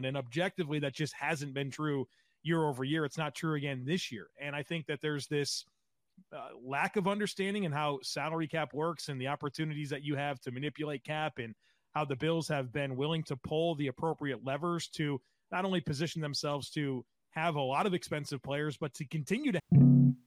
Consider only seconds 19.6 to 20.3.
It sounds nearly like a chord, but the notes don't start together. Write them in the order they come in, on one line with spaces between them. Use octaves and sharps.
F3 C#3 G#3 B3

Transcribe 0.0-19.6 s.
And objectively, that just hasn't been true year over year. It's not true again this year. And I think that there's this uh, lack of understanding in how salary cap works and the opportunities that you have to manipulate cap and how the Bills have been willing to pull the appropriate levers to not only position themselves to have a lot of expensive players, but to continue to